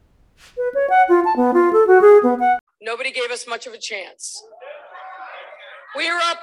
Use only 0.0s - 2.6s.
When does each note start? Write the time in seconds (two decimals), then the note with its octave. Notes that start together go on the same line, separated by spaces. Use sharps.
0.57 B4
0.75 C#5
0.90 F#5
1.09 F4
1.25 A5
1.36 B3
1.54 F4
1.73 A4
1.87 F#4
2.01 G#4
2.23 B3
2.40 F#5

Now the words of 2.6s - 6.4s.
nobody gave us much of a chance. We were up